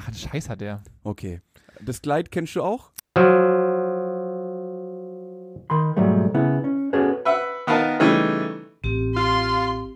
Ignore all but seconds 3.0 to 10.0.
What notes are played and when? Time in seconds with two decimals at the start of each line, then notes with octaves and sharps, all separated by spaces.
3.16 F3 F#3
5.70 D#3 B5 C6
5.97 G#2 B2 F#3 G3 A3
6.34 C#3 B3 E4
6.64 C#4
6.93 B3 C#4 F#4 G#4 A4 B4
7.25 B4 E5 F#5
7.67 D#3 B3 A#4 D#5 F5 A5
8.00 C#3 E3 G3 A3 D#4
8.84 A1 C4 G4
9.16 F4 C6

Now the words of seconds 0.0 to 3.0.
Ach, Scheiß hat der. Okay. Das Kleid kennst du auch?